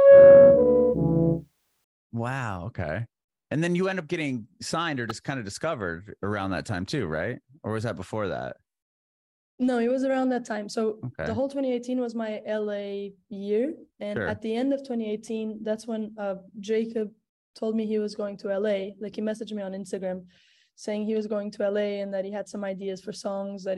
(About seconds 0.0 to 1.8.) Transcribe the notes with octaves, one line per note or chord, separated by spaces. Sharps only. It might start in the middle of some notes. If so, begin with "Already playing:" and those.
Already playing: C#5
F#1 E2 B2 F#3 B3
D2 D3 A#3 B4
D2 C#3 E3